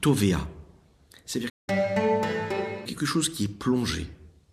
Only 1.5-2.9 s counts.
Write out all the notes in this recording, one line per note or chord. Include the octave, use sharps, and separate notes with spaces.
G3
A3
E3
G3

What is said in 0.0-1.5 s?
tovea. C'est-à-dire